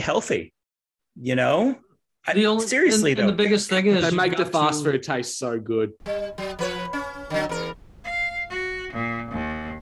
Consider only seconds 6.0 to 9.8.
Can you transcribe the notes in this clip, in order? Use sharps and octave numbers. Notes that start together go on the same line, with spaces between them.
G3
F#3
F3 B4 C#5
C#4
D3 F#3
E2 A#4
F5
F#4
A#2
D#2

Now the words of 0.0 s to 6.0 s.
healthy. You know, The only seriously and, and the biggest thing is They make the fast food taste so good.